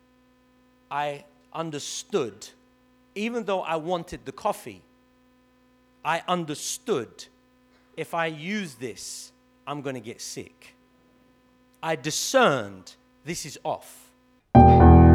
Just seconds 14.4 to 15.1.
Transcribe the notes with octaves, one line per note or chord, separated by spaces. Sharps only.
E1 G5
E2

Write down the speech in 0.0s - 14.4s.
I understood, even though I wanted the coffee, I understood if I use this, I'm going to get sick. I discerned this is off.